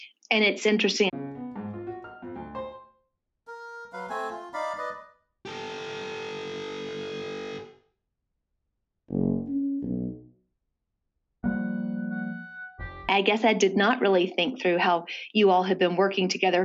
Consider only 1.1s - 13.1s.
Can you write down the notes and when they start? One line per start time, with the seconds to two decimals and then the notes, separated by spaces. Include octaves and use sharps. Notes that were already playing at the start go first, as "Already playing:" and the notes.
1.13 C#3
1.35 B3
1.56 G#2
1.74 F4
1.87 F#4
2.04 F6
2.22 F2
2.36 D2
2.55 C5
3.47 A#4
3.93 F#3 B4 F5
4.10 A3 C4 G#5
4.30 F4
4.54 D#4 D5 F5 B5
4.78 B4 D5 D#5
5.46 G4 A4
9.10 F#1
9.48 C#4
9.82 B1
11.44 F3 G3 A#3 F#5
12.11 F#5
12.79 F1 G4